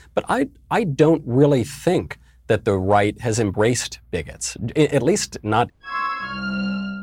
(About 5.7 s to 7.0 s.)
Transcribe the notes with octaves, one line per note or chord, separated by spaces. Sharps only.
C6 C#6 E6 G#6
C2 F6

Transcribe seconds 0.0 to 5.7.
But I, I don't really think that the right has embraced bigots, at least not